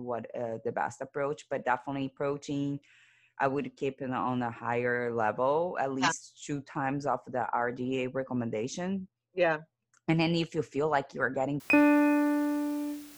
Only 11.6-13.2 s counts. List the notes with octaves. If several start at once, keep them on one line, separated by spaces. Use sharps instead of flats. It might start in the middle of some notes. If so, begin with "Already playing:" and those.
D4 D#7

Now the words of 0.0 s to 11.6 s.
what uh, the best approach but definitely protein i would keep it on a higher level at least two times of the rda recommendation. Yeah, and then if you feel like you're getting